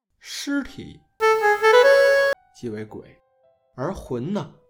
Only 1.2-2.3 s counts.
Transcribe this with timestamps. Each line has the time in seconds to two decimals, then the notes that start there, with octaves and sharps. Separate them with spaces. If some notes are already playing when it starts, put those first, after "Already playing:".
1.22 A4
1.42 G#4
1.63 A4
1.73 B4
1.84 C#5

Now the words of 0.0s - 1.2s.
尸体